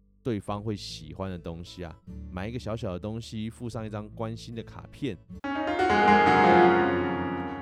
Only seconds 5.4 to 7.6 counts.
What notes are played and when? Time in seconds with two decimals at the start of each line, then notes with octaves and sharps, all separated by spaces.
5.44 C#4
5.55 D#4
5.67 F4
5.79 F#4
5.89 F2 G#3 G#4
6.02 A#4
6.08 F2 G#3 G#4
6.26 C#3 F#3 F#4
6.44 F2 F3 F4
6.62 F#2 C#4
6.81 F#2
6.98 D#3
7.18 D#3
7.35 D#2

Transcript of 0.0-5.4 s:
对方会喜欢的东西啊，买一个小小的东西，附上一张关心的卡片，